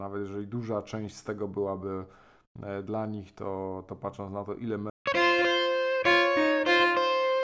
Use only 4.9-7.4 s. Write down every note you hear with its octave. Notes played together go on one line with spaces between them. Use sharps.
C#5
F4 C5
C5
F4 C#5
D#4
F4 C5
C5